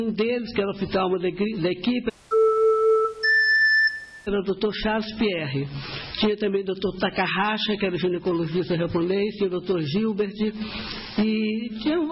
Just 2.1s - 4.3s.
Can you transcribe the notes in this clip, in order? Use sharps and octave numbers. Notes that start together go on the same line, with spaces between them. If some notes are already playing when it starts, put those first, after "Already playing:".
A4
A6